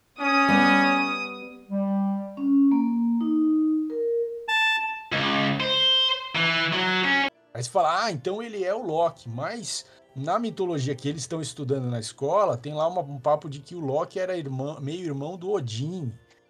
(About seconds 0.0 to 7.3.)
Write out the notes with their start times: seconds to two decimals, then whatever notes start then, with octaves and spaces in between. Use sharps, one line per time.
0.20 C#4 D#6
0.49 G3 B3
1.71 G3
2.37 C#4
2.71 A#3
3.21 D#4
3.90 A#4
4.48 A5
5.12 C#2
5.60 C5
6.36 E3
6.73 F#3
7.04 C#4